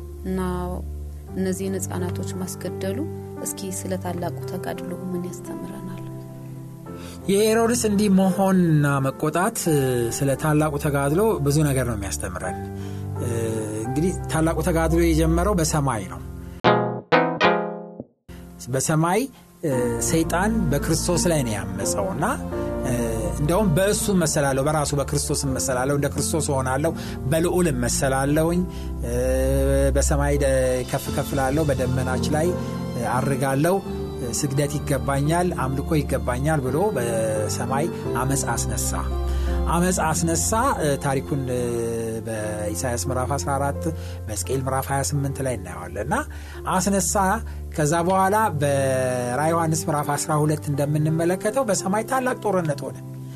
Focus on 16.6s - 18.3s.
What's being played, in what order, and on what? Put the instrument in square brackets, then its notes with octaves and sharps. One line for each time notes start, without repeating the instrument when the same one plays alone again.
[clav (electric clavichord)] B2 F3 G#3
E3 B3 C4 D#4
F3 G#3 G4 B4 D#5